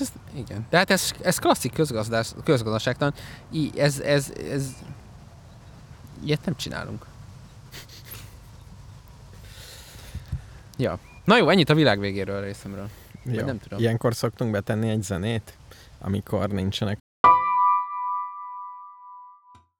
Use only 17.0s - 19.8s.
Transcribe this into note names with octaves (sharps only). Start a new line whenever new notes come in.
B5 D6